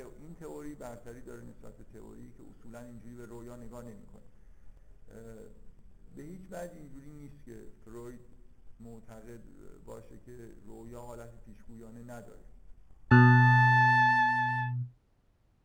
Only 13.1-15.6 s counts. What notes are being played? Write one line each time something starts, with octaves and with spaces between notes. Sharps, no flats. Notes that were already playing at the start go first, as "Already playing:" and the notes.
B2 A5